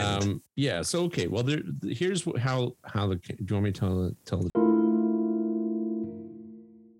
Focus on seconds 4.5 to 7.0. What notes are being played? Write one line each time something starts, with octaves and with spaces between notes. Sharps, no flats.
A3 D4 E4 F4 A#4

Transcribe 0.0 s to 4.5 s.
Um, yeah. So okay. Well, there. Here's how how the. Do you want me to tell tell the?